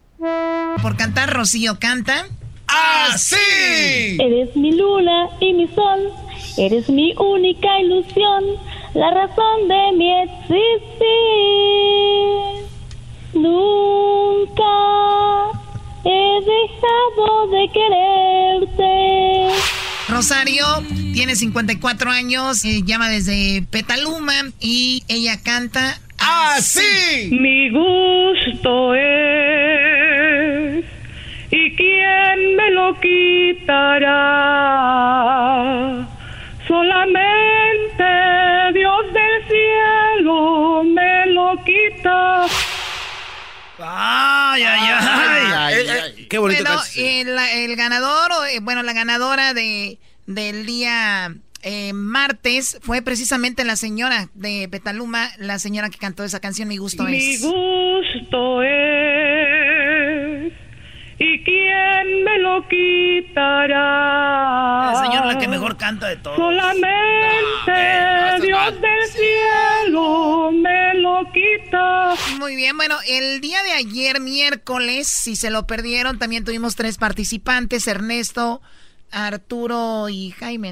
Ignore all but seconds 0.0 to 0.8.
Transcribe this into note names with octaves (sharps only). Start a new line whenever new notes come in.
E4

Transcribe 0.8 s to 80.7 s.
por Cantar, Rocío canta. ¡Así! Eres mi luna y mi sol, eres mi única ilusión, la razón de mi existir. Nunca he dejado de quererte. Rosario tiene 54 años, eh, llama desde Petaluma y ella canta así. Mi gusto es, ¿y quién me lo quitará? Solamente Dios del cielo me lo quita. ¡Ay, ay, ay! Eh, eh, qué bonito Bueno, el, el ganador, o, eh, bueno, la ganadora de, del día eh, martes fue precisamente la señora de Petaluma, la señora que cantó esa canción, Mi Gusto Mi es. gusto es, ¿y quién me lo quitará? La señora la que mejor canta de todos. Solamente Ah, eh, Dios del cielo me lo quita. Muy bien, bueno, el día de ayer, miércoles, si se lo perdieron, también tuvimos tres participantes, Ernesto, Arturo y Jaime,